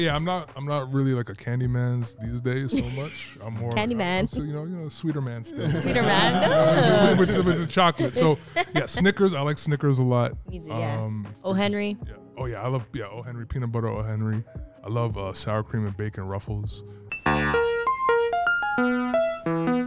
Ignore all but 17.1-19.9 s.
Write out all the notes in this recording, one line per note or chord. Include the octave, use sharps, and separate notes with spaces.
E7
D2
A#4
C6
A#4
F5
F6
G#5
B3
E5
E3
B3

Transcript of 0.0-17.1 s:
Yeah, I'm not. I'm not really like a candy man's these days so much. I'm more Candy I'm- man. I'm still, you know, you know, sweeter man still. Sweeter man. You with, with, with the chocolate. So yeah, Snickers. I like Snickers a lot. Me too, yeah. Um, Oh Henry. yeah. Oh yeah, I love yeah. O Henry peanut butter. Oh Henry. I love uh, sour cream and bacon ruffles.